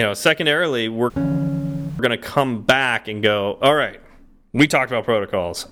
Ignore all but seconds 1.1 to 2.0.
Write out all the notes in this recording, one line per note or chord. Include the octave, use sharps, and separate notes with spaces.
D3 E3 F3 C#4